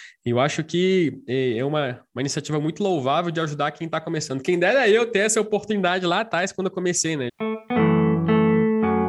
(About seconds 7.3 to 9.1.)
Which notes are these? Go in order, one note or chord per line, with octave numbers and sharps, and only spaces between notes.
A3
B3
F#2 E3 A3
A3
F#2 F#3